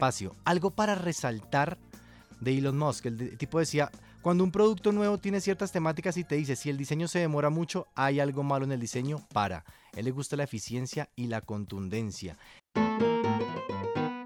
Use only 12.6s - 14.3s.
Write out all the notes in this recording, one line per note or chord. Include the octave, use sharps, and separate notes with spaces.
E2 A3 A4
C#3 E3 A#3 A#4
A2 A#3 A#4
B3 B4
E3
C5
G2 B4
A#4
D#3 B3 B4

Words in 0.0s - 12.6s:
espacio. Algo para resaltar de Elon Musk. El tipo decía, cuando un producto nuevo tiene ciertas temáticas y te dice, si el diseño se demora mucho, hay algo malo en el diseño, para. A él le gusta la eficiencia y la contundencia.